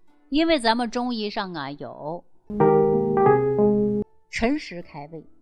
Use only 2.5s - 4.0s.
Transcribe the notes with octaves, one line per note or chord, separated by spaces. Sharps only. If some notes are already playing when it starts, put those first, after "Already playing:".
Already playing: G#3
D#3 G4 A#4
A#3
G4
C3 G#4
G#3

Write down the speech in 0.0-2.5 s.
因为咱们中医上啊有